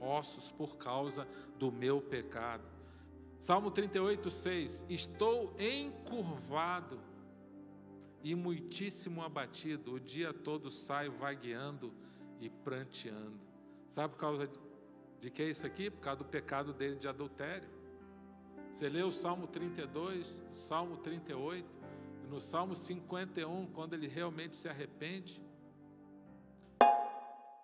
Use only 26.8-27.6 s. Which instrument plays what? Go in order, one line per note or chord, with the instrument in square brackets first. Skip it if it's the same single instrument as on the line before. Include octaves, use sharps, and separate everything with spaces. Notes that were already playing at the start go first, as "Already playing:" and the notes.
[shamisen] F5 G#5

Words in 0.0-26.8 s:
ossos por causa do meu pecado. Salmo 38, 6: Estou encurvado e muitíssimo abatido, o dia todo saio vagueando e pranteando. Sabe por causa de, que é isso aqui? Por causa do pecado dele de adultério. Você lê o Salmo 32, o Salmo 38, e no Salmo 51, quando ele realmente se arrepende,